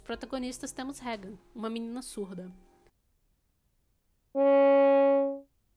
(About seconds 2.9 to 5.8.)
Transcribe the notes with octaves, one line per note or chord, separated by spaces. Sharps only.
C#4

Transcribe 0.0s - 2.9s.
protagonistas temos Regan, uma menina surda.